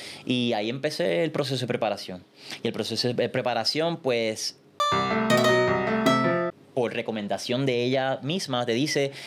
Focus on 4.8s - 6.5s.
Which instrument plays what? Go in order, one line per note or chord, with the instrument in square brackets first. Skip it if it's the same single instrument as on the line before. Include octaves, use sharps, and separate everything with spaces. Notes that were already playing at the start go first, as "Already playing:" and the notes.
Already playing: [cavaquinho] D5
[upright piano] C2
A3
[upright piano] B2 [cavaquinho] D#5
[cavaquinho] E5
[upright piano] F#3 [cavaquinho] D#5
[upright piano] C2
A3
[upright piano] C3 [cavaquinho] E5
[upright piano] F3